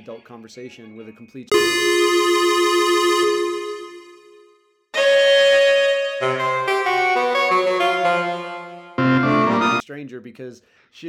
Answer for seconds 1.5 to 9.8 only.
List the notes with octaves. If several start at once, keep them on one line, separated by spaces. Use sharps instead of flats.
F4 G#4
C#5 D#5
C3
C5
G4
F#4
B3
C#5
F#3
F#3
F4
F3
C3 C4 F4
A3 D4
A#2 G3 A#3
F4 D#6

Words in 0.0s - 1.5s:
adult conversation with a complete